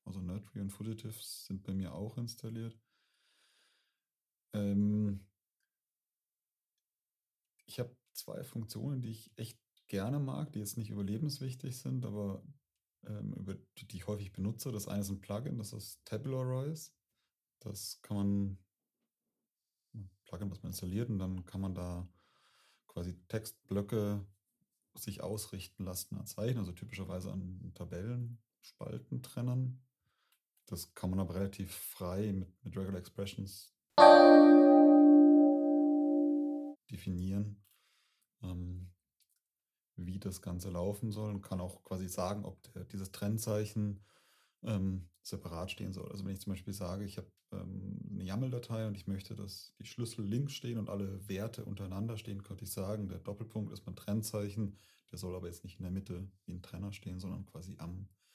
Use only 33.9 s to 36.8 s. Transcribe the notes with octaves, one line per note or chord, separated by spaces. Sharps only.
D4 F4 C#5 D#5 G5